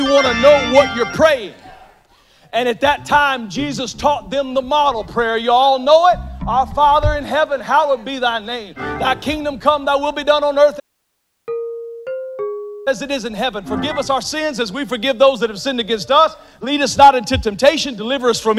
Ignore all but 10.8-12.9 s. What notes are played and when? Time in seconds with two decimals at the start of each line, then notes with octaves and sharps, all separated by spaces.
11.48 A#4
12.07 C5
12.39 G#4